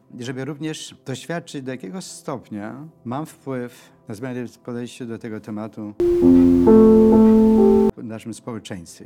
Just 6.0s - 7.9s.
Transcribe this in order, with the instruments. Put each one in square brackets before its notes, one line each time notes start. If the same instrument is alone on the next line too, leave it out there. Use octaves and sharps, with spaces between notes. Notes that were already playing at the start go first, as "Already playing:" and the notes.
Already playing: [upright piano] F4
F2
A3
A3
G4